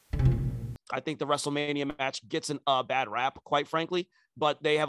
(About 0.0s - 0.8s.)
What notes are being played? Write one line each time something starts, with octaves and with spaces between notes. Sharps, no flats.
D3
C3
F3
A#2